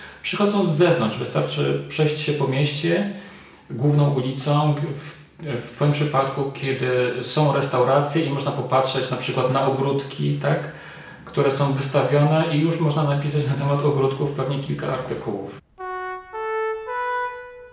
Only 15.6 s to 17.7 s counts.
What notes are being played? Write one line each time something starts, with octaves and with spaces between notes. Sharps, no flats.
F#4
A4
B4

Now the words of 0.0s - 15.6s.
przychodzą z zewnątrz. Wystarczy przejść się po mieście, główną ulicą, w, w Twoim przypadku, kiedy są restauracje i można popatrzeć na przykład na ogródki, tak? które są wystawione i już można napisać na temat ogródków pewnie kilka artykułów.